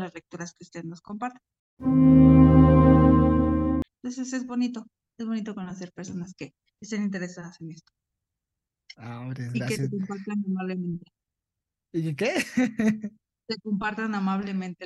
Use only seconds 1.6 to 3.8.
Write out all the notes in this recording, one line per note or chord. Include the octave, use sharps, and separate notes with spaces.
D#2 C4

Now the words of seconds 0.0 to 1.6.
las lecturas que ustedes nos comparten.